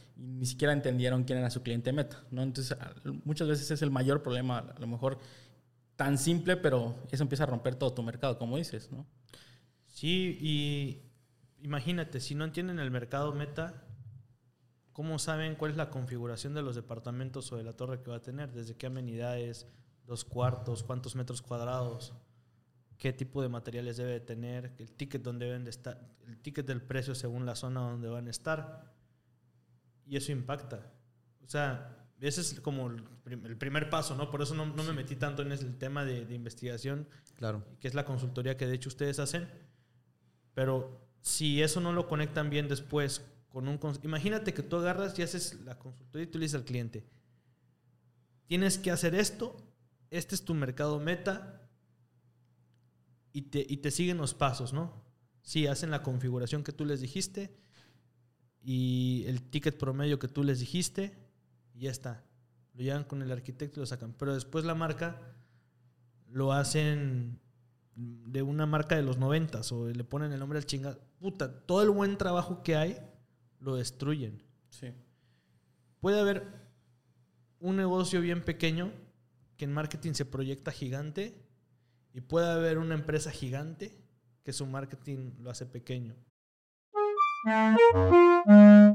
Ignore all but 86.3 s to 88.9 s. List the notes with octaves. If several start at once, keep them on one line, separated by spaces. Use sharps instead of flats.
G#4
D6
A3
A#4
F#2
F4
G#3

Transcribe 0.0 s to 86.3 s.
y ni siquiera entendieron quién era su cliente meta, ¿no? Entonces, muchas veces es el mayor problema, a lo mejor tan simple, pero eso empieza a romper todo tu mercado, como dices, ¿no? Sí, y imagínate, si no entienden el mercado meta, ¿cómo saben cuál es la configuración de los departamentos o de la torre que va a tener? ¿Desde qué amenidades? ¿Dos cuartos? ¿Cuántos metros cuadrados? qué tipo de materiales debe tener, el ticket donde deben de estar, el ticket del precio según la zona donde van a estar. Y eso impacta. O sea, ese es como el primer paso, ¿no? Por eso no, no me metí tanto en el tema de, de, investigación, claro. que es la consultoría que de hecho ustedes hacen. Pero si eso no lo conectan bien después con un... Imagínate que tú agarras y haces la consultoría y tú le dices al cliente, tienes que hacer esto, este es tu mercado meta, y te, y te siguen los pasos, ¿no? Sí, hacen la configuración que tú les dijiste y el ticket promedio que tú les dijiste y ya está. Lo llevan con el arquitecto y lo sacan. Pero después la marca lo hacen de una marca de los noventas o le ponen el nombre al chingado. Puta, todo el buen trabajo que hay lo destruyen. Sí. Puede haber un negocio bien pequeño que en marketing se proyecta gigante y puede haber una empresa gigante que su marketing lo hace pequeño.